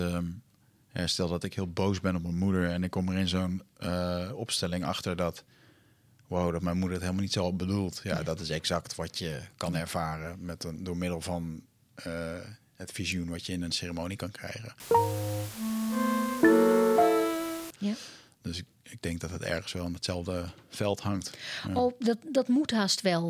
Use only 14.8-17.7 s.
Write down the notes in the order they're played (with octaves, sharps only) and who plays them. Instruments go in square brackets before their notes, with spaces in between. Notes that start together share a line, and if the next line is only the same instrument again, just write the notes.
[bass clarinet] G#2 [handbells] A#4 A#5
[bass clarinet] A3
[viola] B3 C5
[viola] F#3 A#3 [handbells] E4 A6 [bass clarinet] A4
[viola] E4 [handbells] F5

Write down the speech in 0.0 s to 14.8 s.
Um, ja, stel dat ik heel boos ben op mijn moeder... en ik kom er in zo'n uh, opstelling achter dat... wow, dat mijn moeder het helemaal niet zo bedoelt. Ja, ja. dat is exact wat je kan ervaren... Met een, door middel van het visioen wat je in een ceremonie kan krijgen.